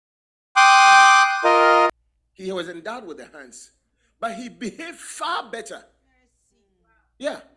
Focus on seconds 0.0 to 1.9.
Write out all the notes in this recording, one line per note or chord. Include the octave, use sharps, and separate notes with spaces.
G5 C6 D6 D#6 F#6
F4 A#4 D#5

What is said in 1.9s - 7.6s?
He was endowed with the hands, but he behaved far better. Yeah,